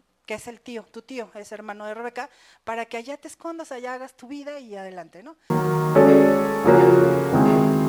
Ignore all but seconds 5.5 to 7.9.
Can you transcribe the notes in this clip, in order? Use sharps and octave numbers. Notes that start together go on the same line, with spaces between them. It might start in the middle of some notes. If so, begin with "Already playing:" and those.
Already playing: D#3 F#3 A#3
G#3 C#4 F#4 A4 D5
C#3 F3 A#3 C#4 F#4
D#3 G#3 C4 E4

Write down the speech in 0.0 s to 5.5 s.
que es el tío, tu tío, es hermano de Rebeca, para que allá te escondas, allá hagas tu vida y adelante, ¿no?